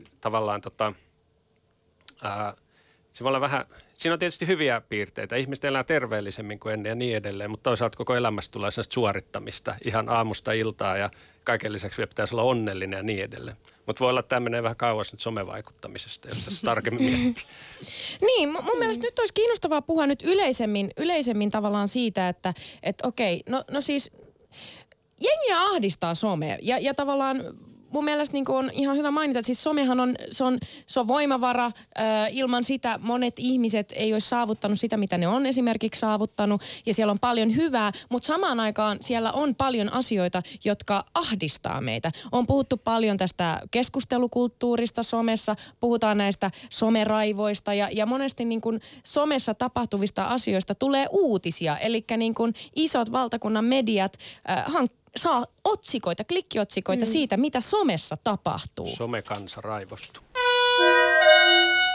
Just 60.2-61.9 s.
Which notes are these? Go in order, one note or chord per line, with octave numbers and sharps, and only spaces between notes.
B4
F4 D#5 G6
F#5